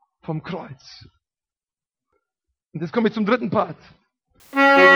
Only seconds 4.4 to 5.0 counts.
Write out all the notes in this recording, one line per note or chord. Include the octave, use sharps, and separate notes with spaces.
C#4
F#3 C#4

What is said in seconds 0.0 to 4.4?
vom Kreuz. Und jetzt komme ich zum dritten Part.